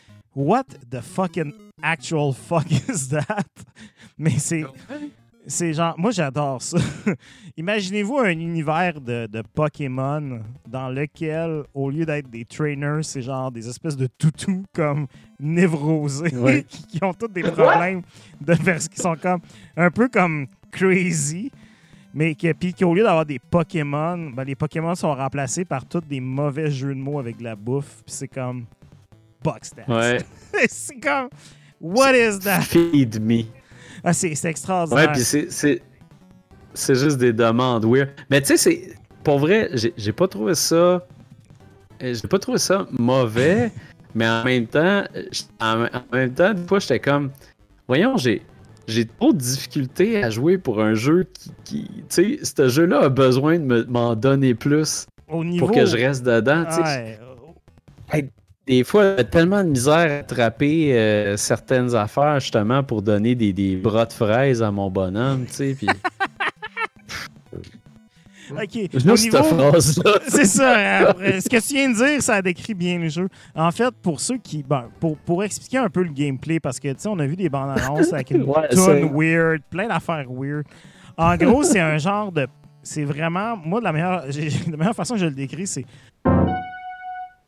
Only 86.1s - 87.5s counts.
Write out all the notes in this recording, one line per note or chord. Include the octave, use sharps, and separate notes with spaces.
F2 A2 D3 F#3 A#3 C4
F#5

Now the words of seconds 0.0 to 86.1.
What the fucking actual fuck is that? Mais c'est. C'est genre, moi j'adore ça. Imaginez-vous un univers de, de Pokémon dans lequel, au lieu d'être des trainers, c'est genre des espèces de toutous comme névrosés Ouais. qui, ont tous des problèmes de vers- qui sont comme un peu comme crazy. Mais que- puis qu'au lieu d'avoir des Pokémon, ben, les Pokémon sont remplacés par tous des mauvais jeux de mots avec de la bouffe. Puis c'est comme Box. Ouais. c'est comme What is that? Feed me. Ah, c'est extraordinaire. Ouais, puis c'est- c'est. Juste des demandes weird. Mais tu sais, c'est. Pour vrai, j'ai pas trouvé ça. euh, J'ai pas trouvé ça mauvais, mais en même temps, en, en même temps, des fois, j'étais comme. Voyons, j'ai. J'ai trop de difficultés à jouer pour un jeu qui. qui tu sais, ce jeu-là a besoin de me- m'en donner plus Au niveau... pour que je reste dedans. tu sais. Des fois, j'ai tellement de misère à attraper euh, certaines affaires justement pour donner des, des bras de fraises à mon bonhomme, tu sais. Puis. OK. Juste Au cette phrase-là. C'est ça. hein, après, ce que tu viens de dire, ça décrit bien le jeu. En fait, pour ceux qui. bon, pour, pour expliquer un peu le gameplay, parce que, tu sais, on a vu des bandes annonces avec une Ouais, tonne weird, plein d'affaires weird. En gros, c'est un genre de. C'est vraiment. Moi, de la meilleure, la meilleure façon que je le décris, c'est